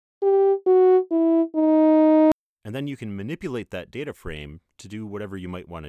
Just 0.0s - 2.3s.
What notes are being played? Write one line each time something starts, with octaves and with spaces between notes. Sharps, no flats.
G4
F#4
E4
D#4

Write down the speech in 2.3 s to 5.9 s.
And then you can manipulate that data frame to do whatever you might want to